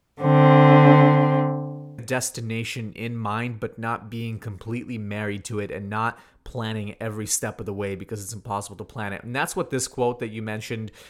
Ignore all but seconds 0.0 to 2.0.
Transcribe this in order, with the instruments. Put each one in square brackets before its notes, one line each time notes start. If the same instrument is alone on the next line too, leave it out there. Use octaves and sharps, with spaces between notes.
[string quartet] D3 C4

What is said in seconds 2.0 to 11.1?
destination in mind, but not being completely married to it and not planning every step of the way because it's impossible to plan it. And that's what this quote that you mentioned